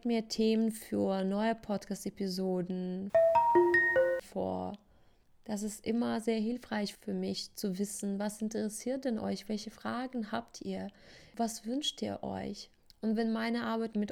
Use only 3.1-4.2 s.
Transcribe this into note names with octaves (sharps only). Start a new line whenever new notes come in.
E5
A#5
F4
A#6
C5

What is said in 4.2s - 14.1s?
vor. Das ist immer sehr hilfreich für mich zu wissen, was interessiert denn euch, welche Fragen habt ihr, was wünscht ihr euch. Und wenn meine Arbeit mit